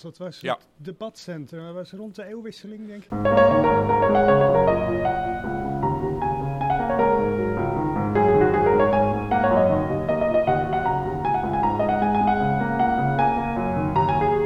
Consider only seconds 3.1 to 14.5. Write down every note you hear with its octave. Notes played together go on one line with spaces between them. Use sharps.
G#2
C#5
A#3
C#5
D#3 C#5
A#4
G#2
G#2 A#4
C#5
G#3
F#5
C#3 C#5
C#5
F#2
A#4
A#2 D#5
A#2
A#2 F#5
A#2
C#2
C#3
D#2 A#5
D#2
C#3 G#5
C#3
C#3 G#5
F#5
A#3
C#5
G#3 A#4
G#2
F#3
C#2
D#3
G#2
F#2 G#4
G#4
D#3
F#4
G#2 G#4
A#4
G#2
C#5
G#2 G#5
G#2
A#3 F#5
C#5
F#2
D#5
D#3
D#2
A#3 D#5
D#5
A#2
D#5
D#2 F#5
F#3
F#5
C#3 A#5
D#2
C#2 G#5
F#5
C#2
G#5
G#2 A#5
G#2 D#5
F#5
G#3 G#5
G#5
G#3
F#5
C#3
A#3
C#2 F#5
C#3
A#3 G#5
A#3
F#2
D#3
D#2 A#5
G#5
D#2
G#4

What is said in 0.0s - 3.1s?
Dat was Ja. het debatcentrum. Dat was rond de eeuwwisseling, denk ik.